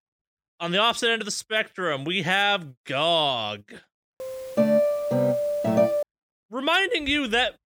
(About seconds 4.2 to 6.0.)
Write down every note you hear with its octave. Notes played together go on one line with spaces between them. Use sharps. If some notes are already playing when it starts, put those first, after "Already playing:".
Already playing: C5
D3 A3 D5
C3 G3 B3
A2 F#3 A3 E5
D5